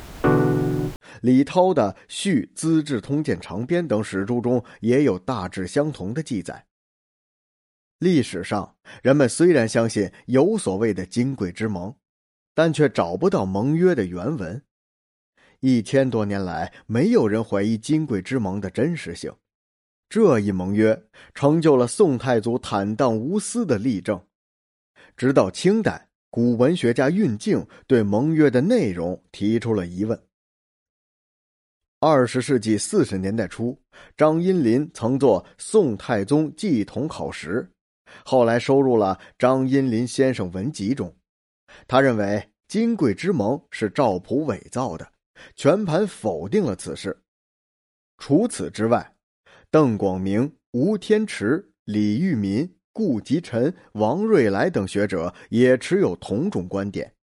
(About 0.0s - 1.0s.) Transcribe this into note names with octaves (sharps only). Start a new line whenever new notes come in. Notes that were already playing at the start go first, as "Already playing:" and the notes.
B2 D3 E3 D4 F#4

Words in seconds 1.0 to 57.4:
李涛的《续资治通鉴长编》等史书中，也有大致相同的记载。历史上，人们虽然相信有所谓的金匮之盟，但却找不到盟约的原文。一千多年来，没有人怀疑金匮之盟的真实性。这一盟约成就了宋太祖坦荡无私的例证。直到清代，古文学家运镜对盟约的内容提出了疑问。二十世纪四十年代初，张荫林曾作《宋太宗继统考实》，后来收入了《张荫林先生文集》中。他认为金贵之盟是赵普伪造的。全盘否定了此事。除此之外，邓广明、吴天池、李玉民、顾吉臣、王瑞来等学者也持有同种观点，